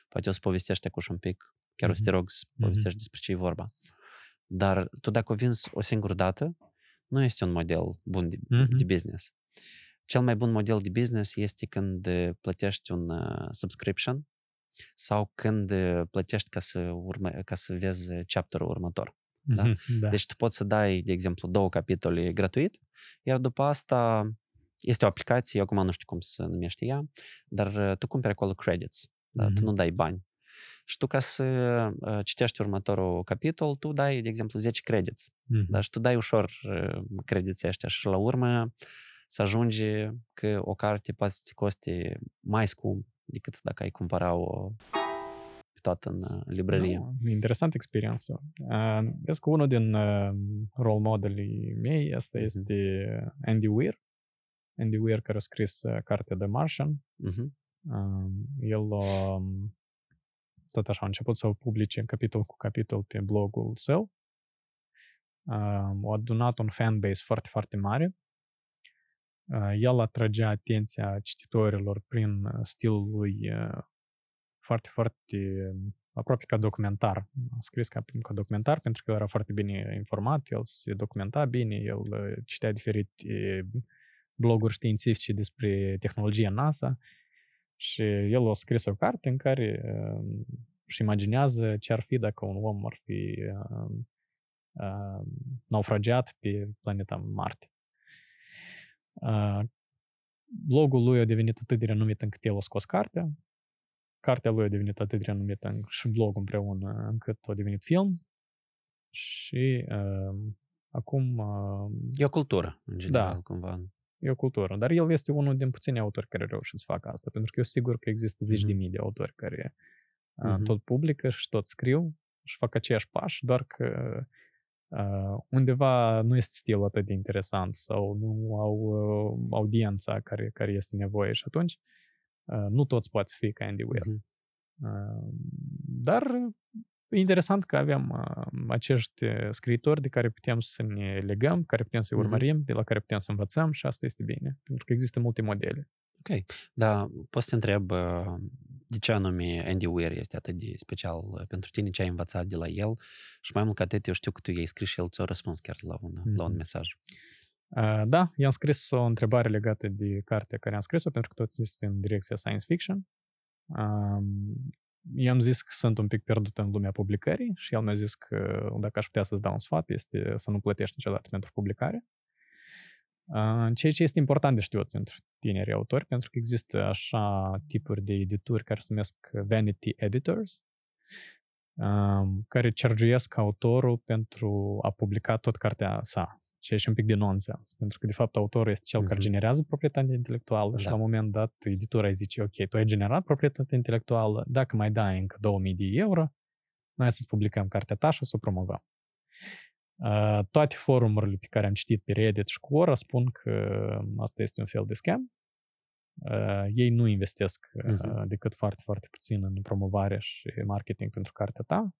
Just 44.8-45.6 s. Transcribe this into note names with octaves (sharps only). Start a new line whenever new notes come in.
E4 G4 G#5 A#5 C#6 D#6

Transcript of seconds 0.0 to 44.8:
poate o să povestești acum și un pic, chiar o să te Mhm. rog să povestești despre ce e vorba. Dar tu dacă o vinzi o singură dată, nu este un model bun de, Mhm. de business. Cel mai bun model de business este când uh, plătești un uh, subscription sau când uh, plătești ca să, urmă, ca să vezi chapterul următor. Da? Mhm. Da. Deci tu poți să dai, de exemplu, două capitole gratuit, iar după asta este o aplicație, eu acum nu știu cum se numește ea, dar uh, tu cumperi acolo credits, da? Mhm. tu nu dai bani. Și tu ca să uh, citești următorul capitol, tu dai, de exemplu, 10 credits. Mhm. Da? Și tu dai ușor uh, crediții ăștia și la urmă să ajunge că o carte poate să te coste mai scump decât dacă ai cumpăra-o